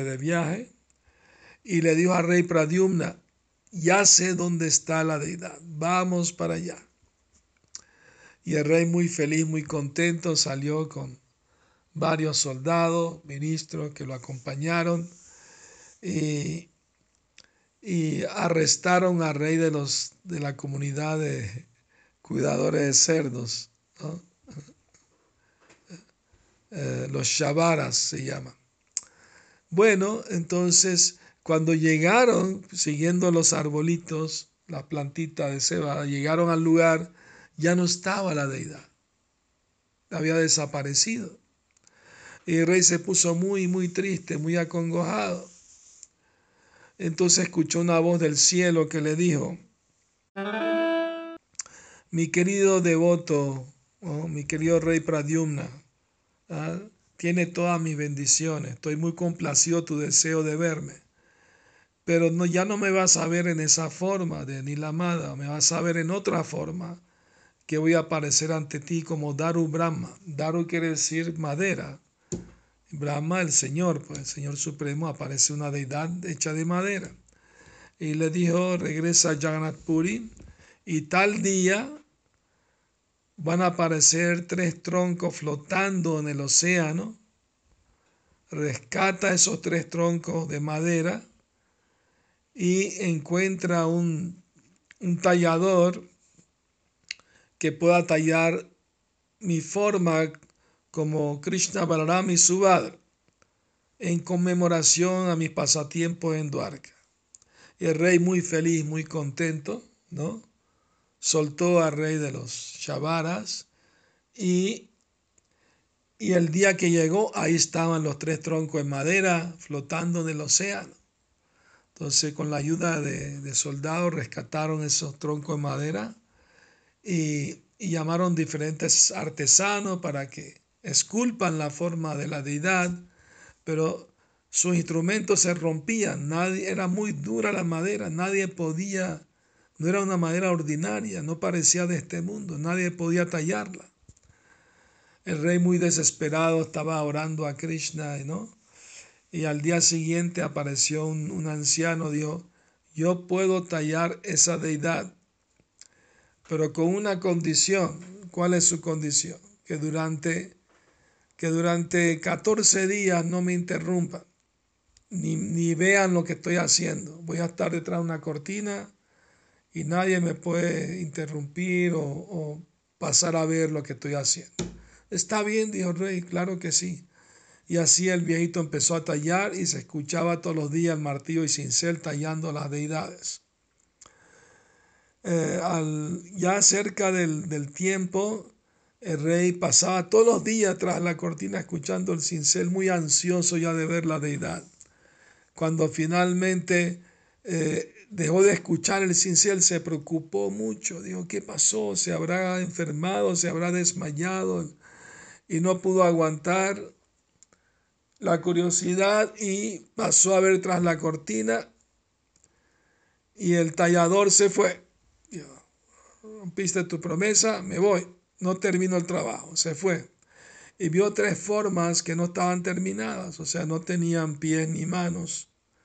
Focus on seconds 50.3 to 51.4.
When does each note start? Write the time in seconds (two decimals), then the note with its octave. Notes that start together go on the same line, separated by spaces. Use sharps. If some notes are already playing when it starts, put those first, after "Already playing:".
50.36 G3
50.44 G#3
50.52 A3
50.60 E4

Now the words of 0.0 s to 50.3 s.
de viaje, y le dijo al rey Pradyumna, ya sé dónde está la deidad, vamos para allá. Y el rey muy feliz, muy contento, salió con varios soldados, ministros que lo acompañaron y, arrestaron al rey de, los, de la comunidad de cuidadores de cerdos, eh, los Shavaras se llaman. Bueno, entonces cuando llegaron, siguiendo los arbolitos, la plantita de cebada, llegaron al lugar, ya no estaba la deidad. Había desaparecido. Y el rey se puso muy, muy triste, muy acongojado. Entonces escuchó una voz del cielo que le dijo,